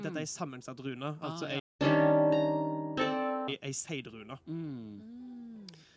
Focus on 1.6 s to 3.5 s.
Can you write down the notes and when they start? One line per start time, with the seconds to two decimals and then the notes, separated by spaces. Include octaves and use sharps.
1.81 D#3 G3 C#4 D4
2.32 A#5
2.97 C4 A4 D5